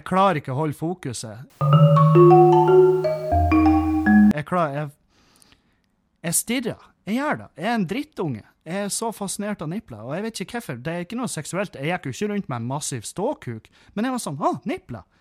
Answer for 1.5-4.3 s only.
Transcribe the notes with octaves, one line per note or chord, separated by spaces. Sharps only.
D3
D#3
C#6
F4
F#5
A5
F#4
D#5
E2
D#4
G5
G#3